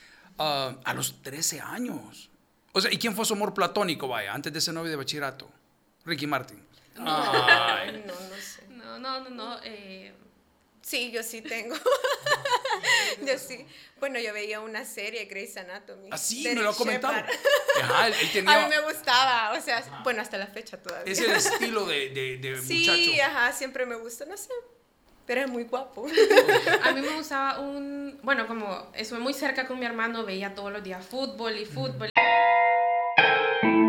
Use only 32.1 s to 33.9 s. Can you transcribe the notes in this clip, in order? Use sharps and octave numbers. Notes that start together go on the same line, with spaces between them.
B4 F5 G#5 A#5
A4 A#4 C5 G5 G#5
A3 E4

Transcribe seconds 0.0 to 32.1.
ah, a los 13 años. O sea, ¿y quién fue su amor platónico, vaya, antes de ese novio de bachillerato? Ricky Martin. Ay. No, no sé. No, no, no, no. eh, Sí, yo sí tengo. yo sí. Bueno, yo veía una serie, Grey's Anatomy. Así Derek me lo ha comentado. Shepard. Ajá, él, él A mí tenía. me gustaba, o sea, bueno, hasta la fecha todavía. Es el estilo de, de, de sí, muchacho. ajá, siempre me gustó, no sé. Pero es muy guapo. a mí me gustaba un. Bueno, como estuve muy cerca con mi hermano, veía todos los días fútbol y fútbol